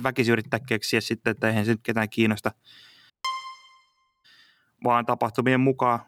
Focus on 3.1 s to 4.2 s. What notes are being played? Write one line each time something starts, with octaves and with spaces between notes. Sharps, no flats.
C6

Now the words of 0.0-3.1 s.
väkisin yrittää keksiä sitten, että eihän se nyt ketään kiinnosta,